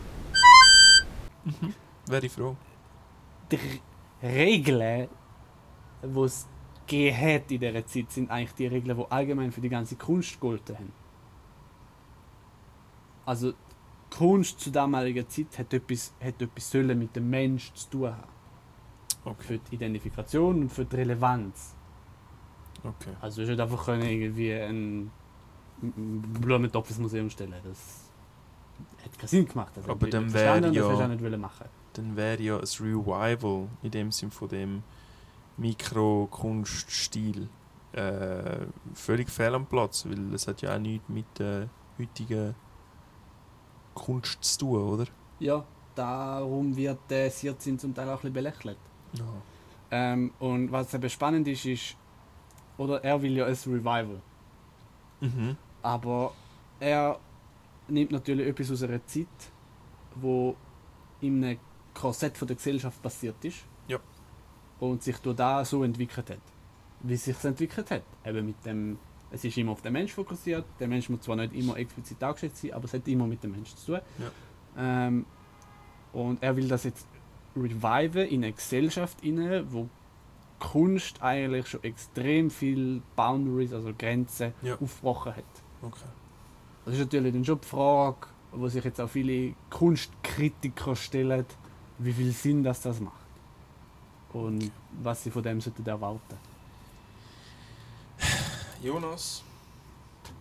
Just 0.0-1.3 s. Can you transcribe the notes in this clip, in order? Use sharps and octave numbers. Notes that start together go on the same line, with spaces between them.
G6
B5
C6
G6